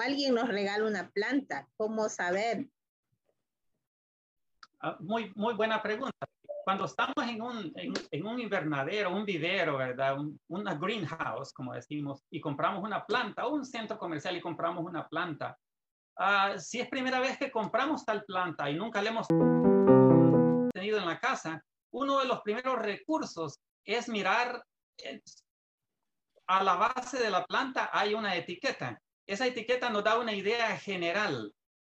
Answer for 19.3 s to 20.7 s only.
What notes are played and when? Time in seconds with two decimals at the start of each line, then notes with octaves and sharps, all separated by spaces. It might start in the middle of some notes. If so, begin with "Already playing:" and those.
Already playing: E3
19.40 B3
19.64 G3
19.87 C3
20.10 E3
20.33 B3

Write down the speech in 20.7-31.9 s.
tenido en la casa, uno de los primeros recursos es mirar eh, a la base de la planta hay una etiqueta. Esa etiqueta nos da una idea general,